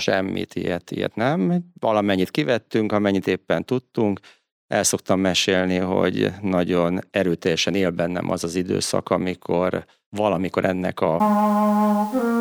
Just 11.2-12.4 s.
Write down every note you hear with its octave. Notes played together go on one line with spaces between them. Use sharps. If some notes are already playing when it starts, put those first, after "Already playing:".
Already playing: G#3
C4
A#3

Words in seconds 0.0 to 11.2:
Semmit, ilyet, ilyet nem. Valamennyit kivettünk, amennyit éppen tudtunk. El szoktam mesélni, hogy nagyon erőteljesen él bennem az az időszak, amikor valamikor ennek a